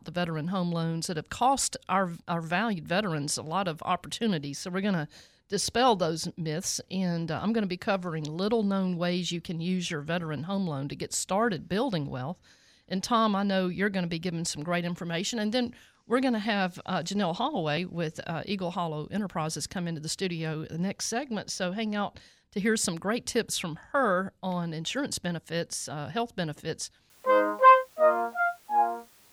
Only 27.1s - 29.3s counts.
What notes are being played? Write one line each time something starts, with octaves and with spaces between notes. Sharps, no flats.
G#3 D#4 C5
C5
A#3 F4 D#5
F5
A#3 F4 G#5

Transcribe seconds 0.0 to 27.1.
the veteran home loans that have cost our, our valued veterans a lot of opportunities. So, we're going to dispel those myths, and uh, I'm going to be covering little known ways you can use your veteran home loan to get started building wealth. And, Tom, I know you're going to be giving some great information. And then we're going to have uh, Janelle Holloway with uh, Eagle Hollow Enterprises come into the studio the next segment. So hang out to hear some great tips from her on insurance benefits, uh, health benefits